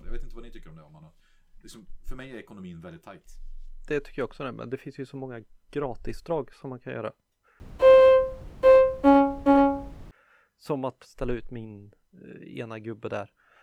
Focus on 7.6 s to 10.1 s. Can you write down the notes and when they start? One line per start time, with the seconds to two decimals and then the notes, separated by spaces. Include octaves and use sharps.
7.81 C5
8.63 C5
9.04 C#4
9.46 C#4